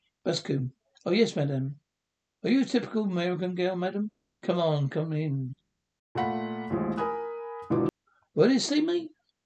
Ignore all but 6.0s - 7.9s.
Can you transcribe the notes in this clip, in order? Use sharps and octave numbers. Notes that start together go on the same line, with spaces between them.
A#2 A3 F4 F#5 B5 B6
A1 D#2 F3 G#3
A#4 G#5 B5 D#6 F#6
G#1 B2 D3 E3 F3 D6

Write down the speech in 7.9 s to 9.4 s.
Will you see me?